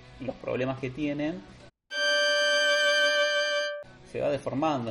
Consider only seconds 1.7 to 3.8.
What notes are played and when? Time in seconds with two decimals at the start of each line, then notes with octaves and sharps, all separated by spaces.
1.94 D5 G6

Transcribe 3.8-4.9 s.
se va deformando.